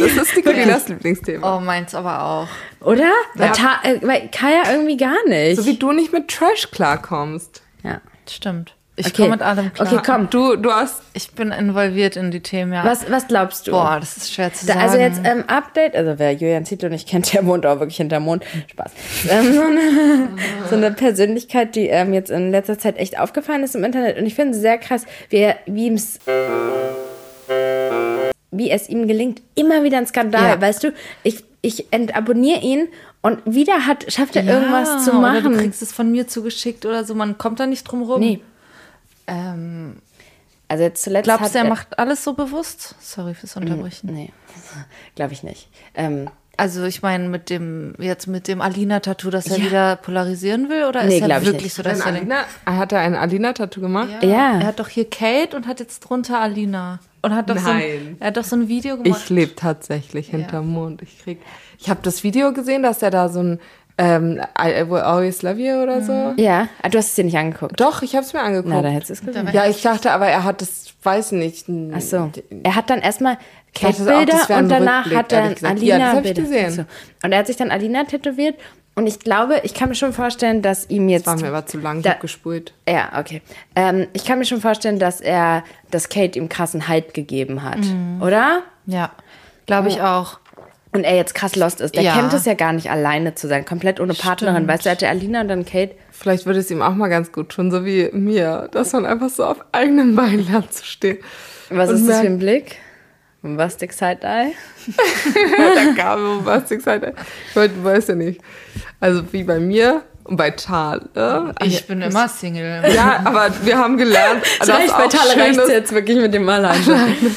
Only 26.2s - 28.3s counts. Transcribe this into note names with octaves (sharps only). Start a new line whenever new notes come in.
C3
A#2
C3
C3
A#2
C3